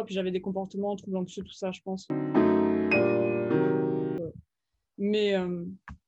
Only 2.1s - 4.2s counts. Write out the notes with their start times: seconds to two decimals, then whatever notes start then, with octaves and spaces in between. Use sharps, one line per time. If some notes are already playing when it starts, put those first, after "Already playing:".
Already playing: D3 F#3 C4 D#4
2.34 F#2 F#3 A3 D#4
2.91 A#2 G3 D4 D#7
3.49 C3 D#3 F#3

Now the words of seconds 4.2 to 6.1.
Euh. Mais euh,